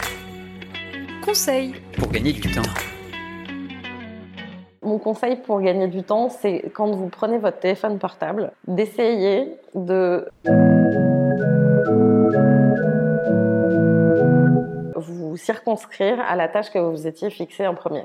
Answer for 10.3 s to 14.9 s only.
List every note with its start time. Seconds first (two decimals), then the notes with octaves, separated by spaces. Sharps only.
10.47 A2 E3 G#3 B3 C#5
10.94 C#3 F#3 B3
11.40 C#3 E3 G#3 B4
11.86 A2 G#3 B3 A4
12.33 C#3 G#3 B3 C#5
12.78 D#3 B4
12.84 A3
13.25 A2 F#3 A3
13.72 A2 E3 A3
14.18 C#3 E3 B3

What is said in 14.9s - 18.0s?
vous circonscrire à la tâche que vous étiez fixée en premier.